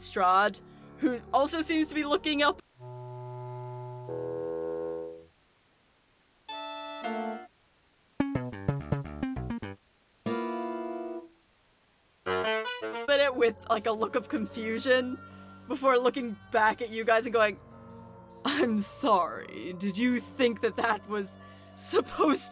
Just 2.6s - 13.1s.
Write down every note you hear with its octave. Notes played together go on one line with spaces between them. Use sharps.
B2
E2
D4 E5 A5
A3 A#3 F4 F5 F#5
C#4
B2
G2
C#3
D2
C#3
D2
C4
B1
A#3
G2
A#3 B3 E4 F4
F#2
A3
B4
A2
A#3